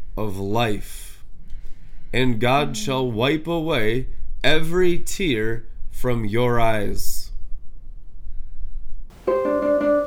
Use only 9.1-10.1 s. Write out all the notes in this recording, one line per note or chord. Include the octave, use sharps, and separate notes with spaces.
G4 C5
D4
D4
D4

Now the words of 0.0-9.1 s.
of life. And God shall wipe away every tear from your eyes.